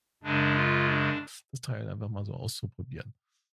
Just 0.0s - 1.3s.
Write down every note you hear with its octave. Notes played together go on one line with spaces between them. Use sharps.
F#2 C#3 G#3 D4
F4
D4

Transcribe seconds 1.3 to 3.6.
das Teil einfach mal so auszuprobieren.